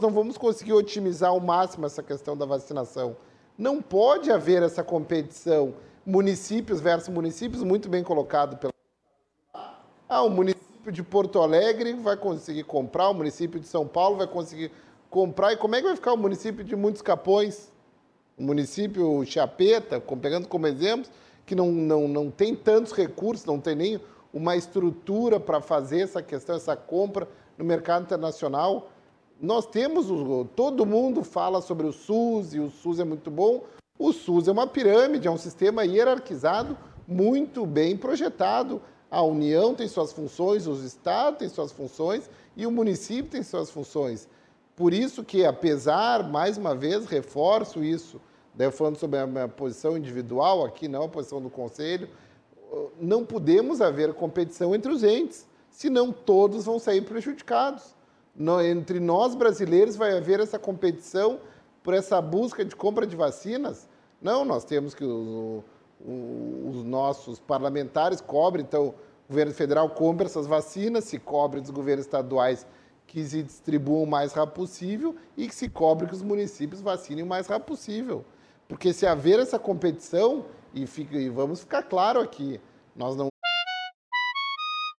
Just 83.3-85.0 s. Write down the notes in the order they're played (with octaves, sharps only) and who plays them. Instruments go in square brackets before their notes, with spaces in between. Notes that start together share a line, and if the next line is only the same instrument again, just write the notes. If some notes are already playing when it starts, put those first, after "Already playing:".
[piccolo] F5
F#5
B5
C#6
D#6